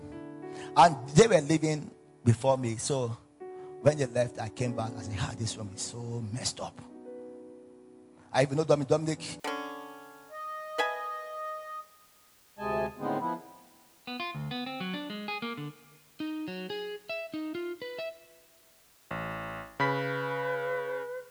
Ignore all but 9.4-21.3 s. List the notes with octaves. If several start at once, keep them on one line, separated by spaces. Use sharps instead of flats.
D3 C#4
D#5
B4 E5 G#5
D2 C3 G#3 D#5 G#5 A5
A2 D3 D#3 G#3 B3 C4
F3 B3 E4
B3
F4
D2
B3
C4
F#3
D4
G#3
G#4
A#3
D3
D#4
F#3
G#4
E5
D#4
F4
B4
E5
A1
C#3 B4 B5 B6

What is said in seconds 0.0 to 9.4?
And they were living before me. So when they left, I came back. I said, "Ah, this room is so messed up." I even know Dominic, Dominic